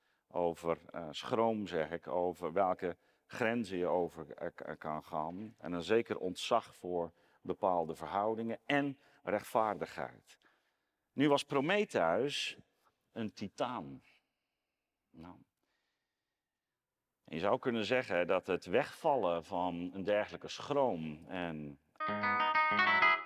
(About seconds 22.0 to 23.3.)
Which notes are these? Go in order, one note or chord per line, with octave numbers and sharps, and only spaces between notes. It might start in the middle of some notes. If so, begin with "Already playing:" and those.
Already playing: D#4
G#2
B3
D#4
D#4
G#2
F#4
F#3 E4
E4 G#4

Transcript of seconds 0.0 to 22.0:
over, uh, schroom zeg ik, over welke grenzen je over kan gaan. En een zeker ontzag voor bepaalde verhoudingen en rechtvaardigheid. Nu was Prometheus een titaan. Nou. Je zou kunnen zeggen dat het wegvallen van een dergelijke schroom en,